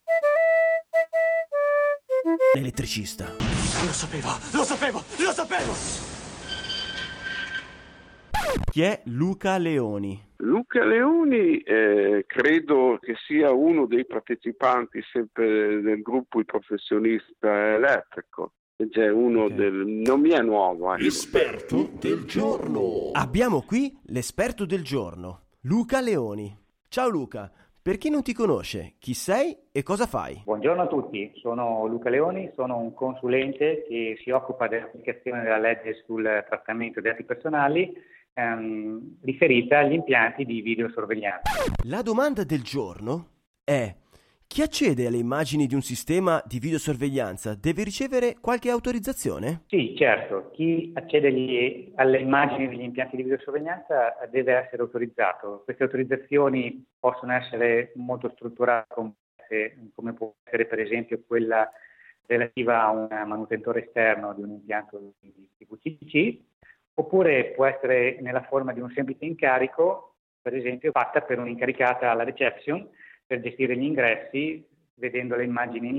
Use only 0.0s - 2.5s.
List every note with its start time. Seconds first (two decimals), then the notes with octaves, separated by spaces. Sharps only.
0.08 E5
0.22 D5
0.36 E5
0.94 E5
1.13 E5
1.52 D5
2.10 C5
2.24 E4
2.39 C5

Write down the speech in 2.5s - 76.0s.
elettricista. Lo sapevo, lo sapevo, lo sapevo! Chi è Luca Leoni? Luca Leoni eh, credo che sia uno dei partecipanti sempre del gruppo Il Professionista Elettrico. C'è uno okay. del... non mi è nuovo. Eh. L'esperto del giorno. Abbiamo qui l'esperto del giorno, Luca Leoni. Ciao Luca, per chi non ti conosce, chi sei e cosa fai? Buongiorno a tutti, sono Luca Leoni, sono un consulente che si occupa dell'applicazione della legge sul trattamento dei dati personali ehm, riferita agli impianti di videosorveglianza. La domanda del giorno è chi accede alle immagini di un sistema di videosorveglianza deve ricevere qualche autorizzazione? Sì, certo. Chi accede agli, alle immagini degli impianti di videosorveglianza deve essere autorizzato. Queste autorizzazioni possono essere molto strutturate, come può essere per esempio quella relativa a un manutentore esterno di un impianto di VCC, oppure può essere nella forma di un semplice incarico, per esempio fatta per un'incaricata alla reception per gestire gli ingressi vedendo le immagini in